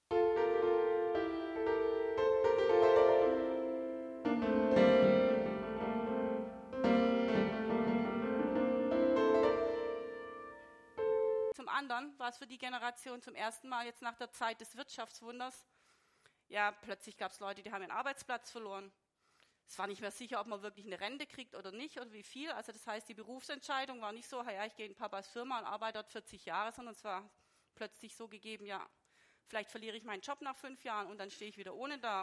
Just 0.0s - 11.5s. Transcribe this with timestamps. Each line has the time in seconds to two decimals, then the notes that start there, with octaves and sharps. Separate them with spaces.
0.11 F4 A4
0.36 G4 A#4
0.54 G4
0.62 F4 A4
1.15 E4 G4
1.56 A4
1.66 G4 A#4
2.17 A4 C5
2.44 G4 A#4
2.58 G4
2.69 F4 A4
2.82 C5 E5
2.96 A#4 D5
3.08 A#4 D5
3.21 C4 E4
4.25 A#3 D4
4.42 A3 C4
4.71 C4
4.76 G3 A#3
5.03 G3
5.28 A3
5.46 G3
5.62 A3
5.76 A3
5.80 G3 A#3
6.06 A3 C4
6.73 C4
6.84 G3 A#3
7.28 A3
7.35 G3
7.52 A3
7.70 G3 A#3
7.87 G3 A#3
8.05 G3 A#3
8.22 A3 C4
8.39 D4
8.48 C4
8.55 A#3 D4
8.91 C4 E4
9.16 A4 C5
9.34 E5
9.43 A#4 D5
10.98 A4 C5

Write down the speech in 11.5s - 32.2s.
Zum anderen war es für die Generation zum ersten Mal jetzt nach der Zeit des Wirtschaftswunders. Ja, plötzlich gab es Leute, die haben ihren Arbeitsplatz verloren. Es war nicht mehr sicher, ob man wirklich eine Rente kriegt oder nicht oder wie viel. Also das heißt, die Berufsentscheidung war nicht so, ja, ich gehe in Papas Firma und arbeite dort 40 Jahre, sondern es war plötzlich so gegeben, ja, vielleicht verliere ich meinen Job nach fünf Jahren und dann stehe ich wieder ohne da